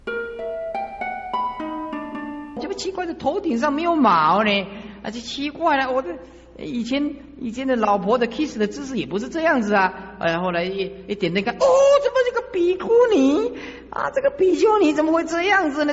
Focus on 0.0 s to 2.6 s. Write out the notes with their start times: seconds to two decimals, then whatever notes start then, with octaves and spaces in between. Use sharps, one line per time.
0.07 A#4
0.39 E5
0.75 G5
1.01 F#5
1.33 B5
1.60 D#4
1.92 D4
2.15 D4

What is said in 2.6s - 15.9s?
这么奇怪的头顶上没有毛呢？啊，这奇怪了，我的 以前以前的老婆的 kiss 的姿势也不是这样子啊，哎，后来一一点那个，哦，怎么这个比丘尼啊，这个比丘尼怎么会这样子呢？